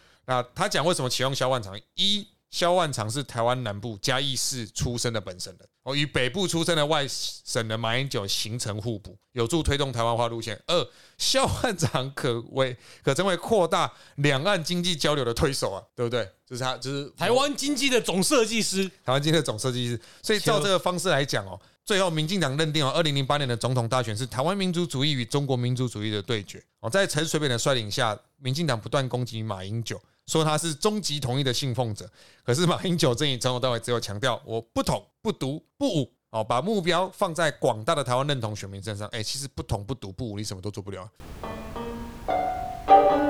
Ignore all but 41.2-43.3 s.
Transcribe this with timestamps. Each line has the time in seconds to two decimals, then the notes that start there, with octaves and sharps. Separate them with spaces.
41.43 A3
41.76 A#3
42.28 F5 F#5
42.88 G4 G#4 A#4 D5 G5
43.10 C#4 D4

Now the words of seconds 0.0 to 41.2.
那他讲为什么启用萧万长？一，萧万长是台湾南部嘉义市出生的本省人，哦，与北部出生的外省人马英九形成互补，有助推动台湾化路线。二，萧万长可为 可成为扩大两岸经济交流的推手啊，对不对？就是他，就是台湾经济的总设计师，台湾经济的总设计师，所以照这个方式来讲哦，最后民进党认定哦，二零零八年的总统大选是台湾民族主义与中国民族主义的对决哦，在陈水扁的率领下，民进党不断攻击马英九，说他是终极统一的信奉者，可是马英九阵营从头到尾只有强调我不统不独不武。哦，把目标放在广大的台湾认同选民身上。哎、其实不统不独不武，你什么都做不了。